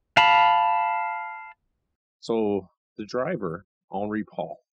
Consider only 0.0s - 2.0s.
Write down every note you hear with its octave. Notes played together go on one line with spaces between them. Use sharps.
F5 A5 B5